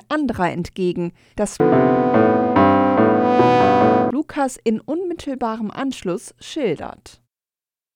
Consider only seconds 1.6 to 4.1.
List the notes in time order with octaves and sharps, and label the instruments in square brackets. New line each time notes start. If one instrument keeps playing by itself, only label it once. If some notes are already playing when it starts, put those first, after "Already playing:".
Already playing: [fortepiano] D3 F3 [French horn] B3
[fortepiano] C3
A2
[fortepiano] G2 [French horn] C4
[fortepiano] A2 [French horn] B3
[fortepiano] B2
G2
A2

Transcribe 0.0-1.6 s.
anderer entgegen, das